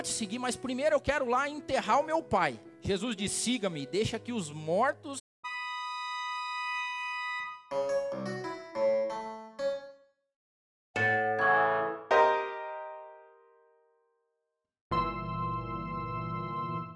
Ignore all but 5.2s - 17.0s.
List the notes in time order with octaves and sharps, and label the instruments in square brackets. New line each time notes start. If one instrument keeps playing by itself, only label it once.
[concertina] B5 D#6
[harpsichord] C#3
C#5
C2
F#4
E4
A2
A3
C#4
[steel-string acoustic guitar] A2 [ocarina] F#5 [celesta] A6 C#7 E7
[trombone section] C#3 E3 [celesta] C#6 G#6
[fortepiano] G4 A#4 C5 D#5
[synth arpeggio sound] G1 A#2 E3 C6 E6